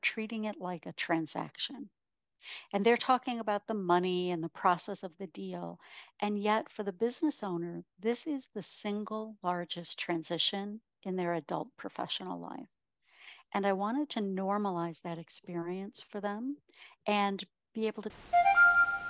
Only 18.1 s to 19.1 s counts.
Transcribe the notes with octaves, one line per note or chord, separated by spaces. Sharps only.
F5
G5
F6